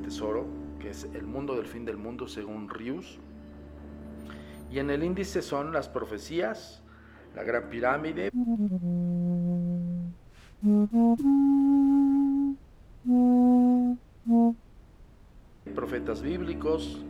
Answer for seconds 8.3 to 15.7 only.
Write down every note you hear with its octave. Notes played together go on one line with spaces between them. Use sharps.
B3
A#3
G#3
F#3
F3
G#3
A#3
D#4
C#4
B3
A#3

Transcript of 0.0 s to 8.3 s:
tesoro, que es el mundo del fin del mundo según Rius. Y en el índice son las profecías, la Gran Pirámide,